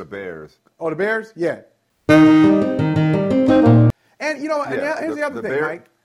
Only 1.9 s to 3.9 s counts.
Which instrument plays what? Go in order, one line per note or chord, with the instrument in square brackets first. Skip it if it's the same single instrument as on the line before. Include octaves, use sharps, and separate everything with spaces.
[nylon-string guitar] D#3 [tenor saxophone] D#4
[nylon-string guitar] D#3
G3
C4
D#3
D#3
G3
C4
[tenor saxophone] C4 [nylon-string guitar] D#4
[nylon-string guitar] A#2 [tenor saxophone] A#3